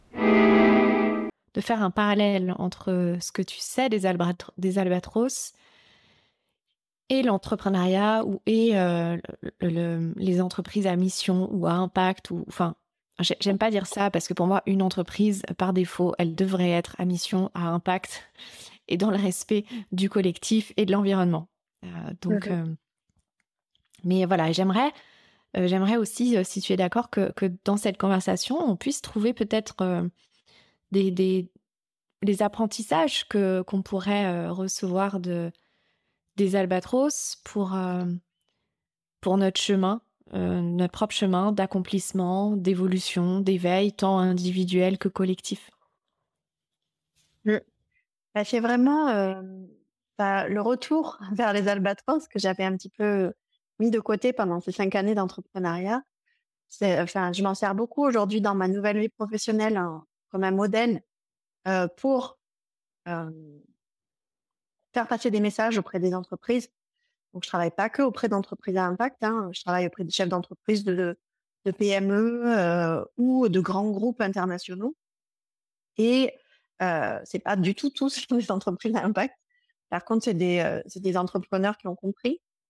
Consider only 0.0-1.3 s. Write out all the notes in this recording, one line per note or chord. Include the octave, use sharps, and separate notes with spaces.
A3 B3 D#4 E4 G4 G#4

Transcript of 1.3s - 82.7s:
de faire un parallèle entre ce que tu sais des, des albatros et l'entrepreneuriat ou et euh, les entreprises à mission ou à impact ou enfin j'aime pas dire ça parce que pour moi une entreprise par défaut elle devrait être à mission à impact et dans le respect du collectif et de l'environnement. Euh, donc euh, mais voilà j'aimerais j'aimerais aussi si tu es d'accord que, dans cette conversation on puisse trouver peut-être des, des les apprentissages que qu'on pourrait recevoir de des albatros pour, euh, pour notre chemin, euh, notre propre chemin d'accomplissement, d'évolution, d'éveil, tant individuel que collectif. Bah, c'est vraiment euh, le retour vers les albatros que j'avais un petit peu mis de côté pendant ces cinq années d'entrepreneuriat. Enfin, je m'en sers beaucoup aujourd'hui dans ma nouvelle vie professionnelle comme un modèle euh, pour euh, faire passer des messages auprès des entreprises. Donc, je travaille pas que auprès d'entreprises à impact. Hein. Je travaille auprès des chefs d'entreprise de, PME euh, ou de grands groupes internationaux. Et euh, c'est pas du tout tous des entreprises à impact. Par contre, c'est des, c'est des entrepreneurs qui ont compris